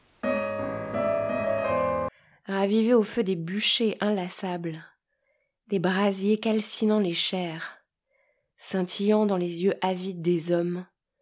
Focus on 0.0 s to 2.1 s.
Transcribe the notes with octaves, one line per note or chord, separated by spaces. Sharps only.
G#2 C#5 D#5
A1
G#2 D5 E5
G#2 D#5
E5
C#5 D#5
D#5
E2 C5 D5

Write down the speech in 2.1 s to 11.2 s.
ravivé au feu des bûchers inlassables, des brasiers calcinant les chairs, scintillant dans les yeux avides des hommes,